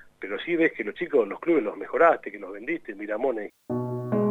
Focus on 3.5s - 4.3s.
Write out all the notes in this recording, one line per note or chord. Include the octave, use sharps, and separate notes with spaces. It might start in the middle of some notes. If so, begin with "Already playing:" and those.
B2
G#3